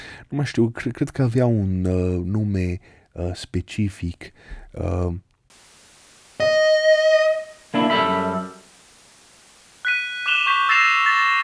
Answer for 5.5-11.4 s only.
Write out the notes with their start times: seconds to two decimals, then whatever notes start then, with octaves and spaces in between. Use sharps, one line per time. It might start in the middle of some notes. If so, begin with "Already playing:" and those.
6.40 D#5
7.74 A#3 D4 E4
7.90 F#2 G3 A4 E5 B5
9.85 F#6 B6 D#7
10.26 D6 F#6 E7 F7 G7
10.46 C#6 G6 B6
10.69 E6 A6 A#6 C7 E7 F7
11.06 A6